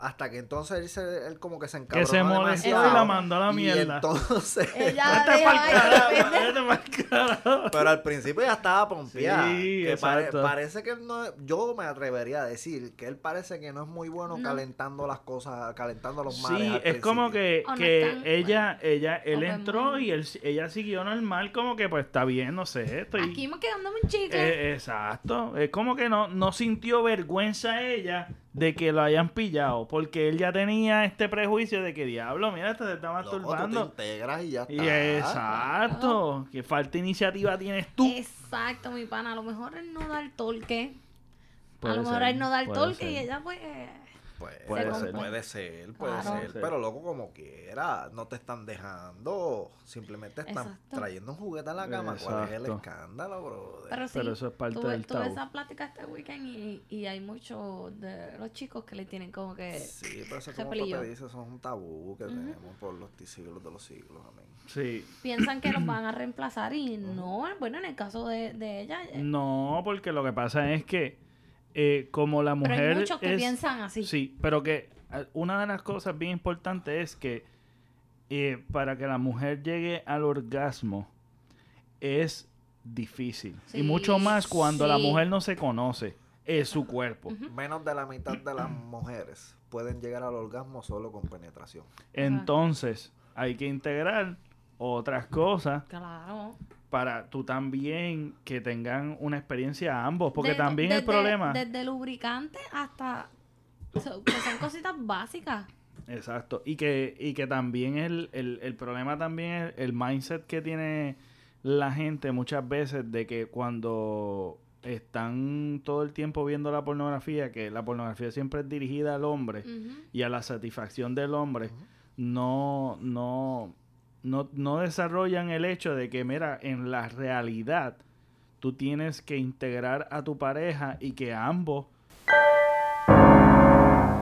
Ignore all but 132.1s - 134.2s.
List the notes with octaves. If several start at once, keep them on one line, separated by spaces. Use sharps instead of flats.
D5 A5 G6 B6
G#1 C#2 G#2 C#5